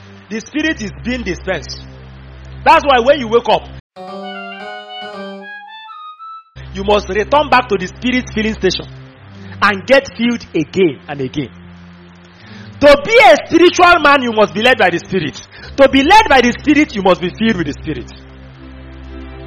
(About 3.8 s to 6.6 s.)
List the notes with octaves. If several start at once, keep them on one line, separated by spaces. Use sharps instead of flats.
F#3
G3
F#5
F5
G5
G#3 F#5
F#5
G#3
G3 G5
G#5
A5
E6
D#6
E6